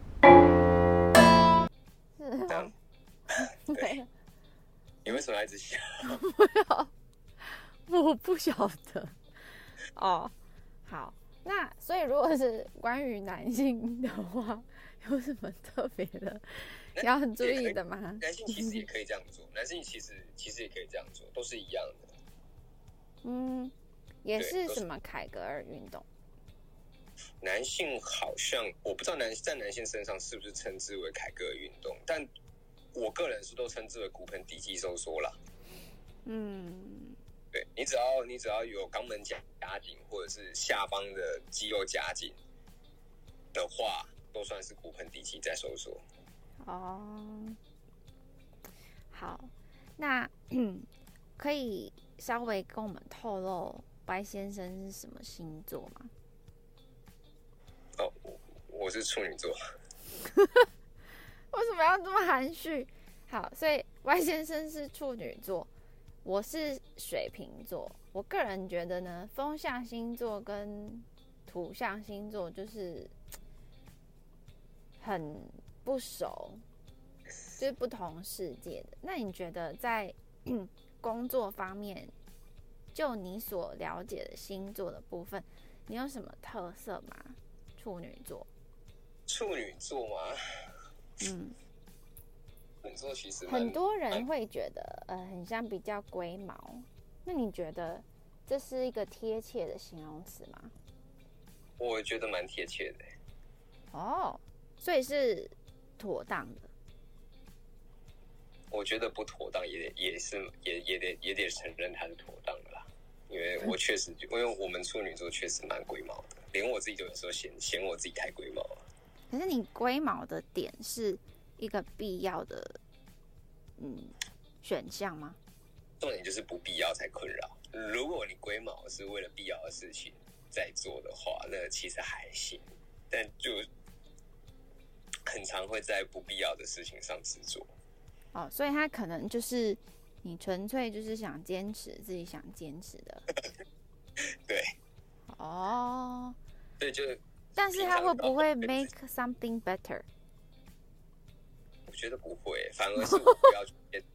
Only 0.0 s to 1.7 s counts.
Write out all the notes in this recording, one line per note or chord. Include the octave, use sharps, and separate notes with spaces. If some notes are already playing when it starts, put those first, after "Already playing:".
F2 C#4 D4 F4
F3 A#3 E4